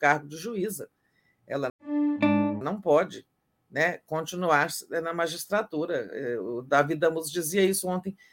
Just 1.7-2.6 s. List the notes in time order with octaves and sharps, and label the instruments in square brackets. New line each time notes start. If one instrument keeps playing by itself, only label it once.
[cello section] D4
[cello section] G#2 [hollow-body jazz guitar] D4